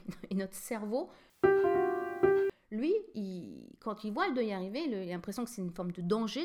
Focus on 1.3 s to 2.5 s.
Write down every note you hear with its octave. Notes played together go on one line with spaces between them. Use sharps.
G4
F4
F#4
G4